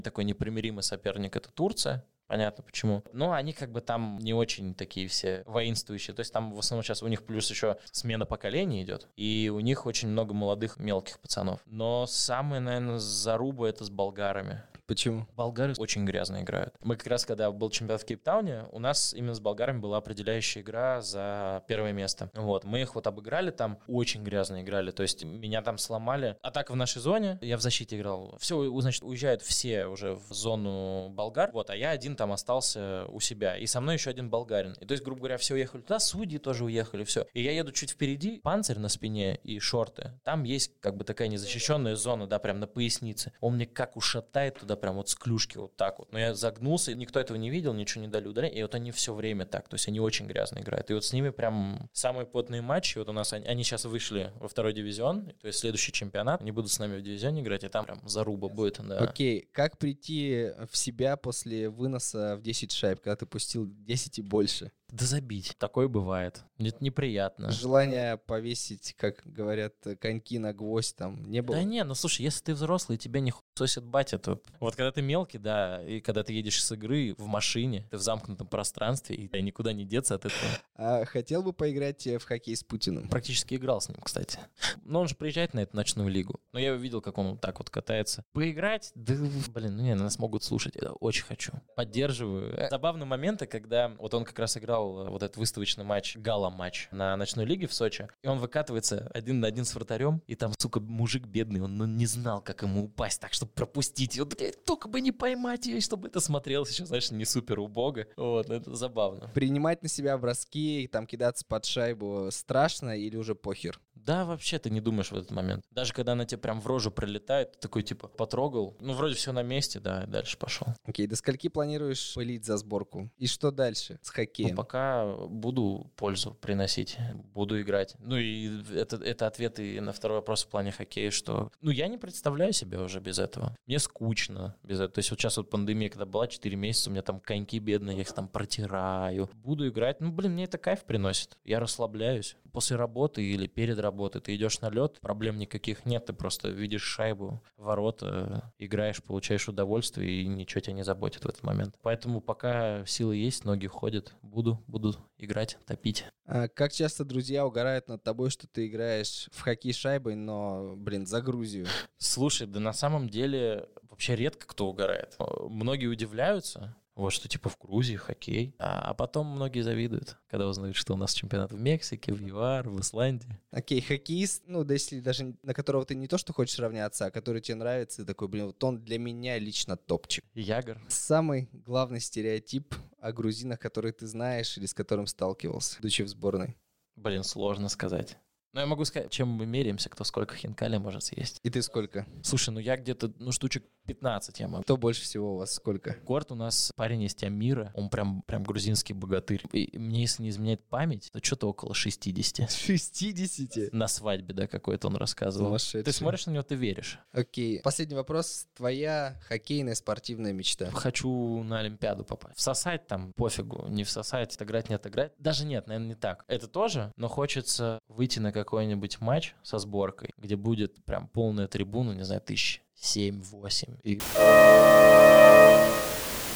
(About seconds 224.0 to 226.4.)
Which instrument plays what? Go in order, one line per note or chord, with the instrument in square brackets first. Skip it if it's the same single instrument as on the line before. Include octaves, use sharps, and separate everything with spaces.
[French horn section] A2 D3 C5 D5 D#5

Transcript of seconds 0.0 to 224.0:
такой непримиримый соперник это Турция, Понятно почему. Но они как бы там не очень такие все воинствующие. То есть там в основном сейчас у них плюс еще смена поколений идет. И у них очень много молодых мелких пацанов. Но самое, наверное, заруба это с болгарами. Почему? Болгары очень грязно играют. Мы как раз, когда был чемпионат в Кейптауне, у нас именно с болгарами была определяющая игра за первое место. Вот, мы их вот обыграли там, очень грязно играли, то есть меня там сломали. Атака в нашей зоне, я в защите играл. Все, значит, уезжают все уже в зону болгар, вот, а я один там остался у себя. И со мной еще один болгарин. И то есть, грубо говоря, все уехали туда, судьи тоже уехали, все. И я еду чуть впереди, панцирь на спине и шорты. Там есть как бы такая незащищенная зона, да, прям на пояснице. Он мне как ушатает туда прям вот с клюшки вот так вот. Но я загнулся, никто этого не видел, ничего не дали ударения. И вот они все время так, то есть они очень грязно играют. И вот с ними прям самые потные матчи, вот у нас, они, они сейчас вышли во второй дивизион, то есть следующий чемпионат, они будут с нами в дивизионе играть, и там прям заруба будет, да. Окей, как прийти в себя после выноса в 10 шайб, когда ты пустил 10 и больше? Да забить. Такое бывает. Это неприятно. Желание повесить, как говорят, коньки на гвоздь там не было? Да не, ну слушай, если ты взрослый, тебя не сосет батя, то... Вот когда ты мелкий, да, и когда ты едешь с игры в машине, ты в замкнутом пространстве, и ты никуда не деться от этого. А хотел бы поиграть в хоккей с Путиным? Практически играл с ним, кстати. Но он же приезжает на эту ночную лигу. Но я видел, как он вот так вот катается. Поиграть? Да, блин, ну не, нас могут слушать. Я очень хочу. Поддерживаю. Забавные моменты, когда вот он как раз играл играл вот этот выставочный матч, гала-матч на ночной лиге в Сочи, и он выкатывается один на один с вратарем, и там, сука, мужик бедный, он ну, не знал, как ему упасть так, чтобы пропустить. И блядь, только бы не поймать ее, чтобы это смотрелось еще, знаешь, не супер убого. Вот, это забавно. Принимать на себя броски, там кидаться под шайбу страшно или уже похер? Да, вообще ты не думаешь в этот момент. Даже когда она тебе прям в рожу прилетает, ты такой типа потрогал, ну вроде все на месте, да, дальше пошел. Окей, до скольки планируешь пылить за сборку? И что дальше с хоккеем? Ну, пока буду пользу приносить, буду играть. Ну и это, это ответ и на второй вопрос в плане хоккея, что ну я не представляю себя уже без этого. Мне скучно без этого. То есть вот сейчас вот пандемия, когда была 4 месяца, у меня там коньки бедные, я их там протираю. Буду играть. Ну блин, мне это кайф приносит. Я расслабляюсь. После работы или перед работой ты идешь на лед, проблем никаких нет, ты просто видишь шайбу, ворота, играешь, получаешь удовольствие и ничего тебя не заботит в этот момент. Поэтому пока силы есть, ноги ходят, буду, буду играть, топить. А как часто друзья угорают над тобой, что ты играешь в хоккей шайбой, но, блин, за Грузию? Слушай, да на самом деле вообще редко кто угорает. Многие удивляются, вот что типа в Грузии хоккей. А, а потом многие завидуют, когда узнают, что у нас чемпионат в Мексике, в ЮАР, в Исландии. Окей, хоккеист, ну, да если даже на которого ты не то, что хочешь равняться, а который тебе нравится, ты такой, блин, вот он для меня лично топчик. Ягор. Самый главный стереотип о грузинах, который ты знаешь или с которым сталкивался, будучи в сборной? Блин, сложно сказать. Ну, я могу сказать, чем мы меряемся, кто сколько хинкали может съесть. И ты сколько? Слушай, ну я где-то, ну, штучек 15 я могу. Кто больше всего у вас сколько? Горд у нас парень из Амира, он прям, прям грузинский богатырь. И мне, если не изменяет память, то что-то около 60. 60? На свадьбе, да, какой-то он рассказывал. Сумасшедший. Ты смотришь на него, ты веришь. Окей. Последний вопрос. Твоя хоккейная спортивная мечта? Хочу на Олимпиаду попасть. Всосать там пофигу, не всосать, отыграть, не отыграть. Даже нет, наверное, не так. Это тоже, но хочется выйти на какой-нибудь матч со сборкой, где будет прям полная трибуна, не знаю, тысяч 7-8, и